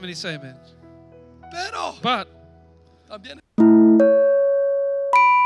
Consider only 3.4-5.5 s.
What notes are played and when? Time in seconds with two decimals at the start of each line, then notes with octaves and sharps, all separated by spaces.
3.58 A3 E4
4.00 C#5
5.13 B5 D7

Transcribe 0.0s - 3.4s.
many say amen? Pero But también